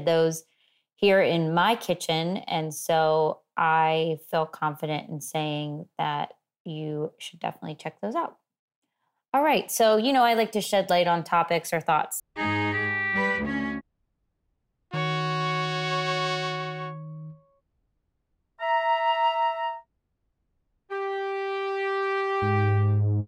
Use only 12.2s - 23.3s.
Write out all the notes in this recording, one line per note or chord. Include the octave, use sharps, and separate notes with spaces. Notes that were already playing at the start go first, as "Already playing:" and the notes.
G#2 D#4 G#4
G4
G3 B4
D2 C#4
D#3 F#4 C#5
E5 A#5
G4
G#2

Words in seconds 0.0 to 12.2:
those here in my kitchen. And so I feel confident in saying that you should definitely check those out. All right. So, you know, I like to shed light on topics or thoughts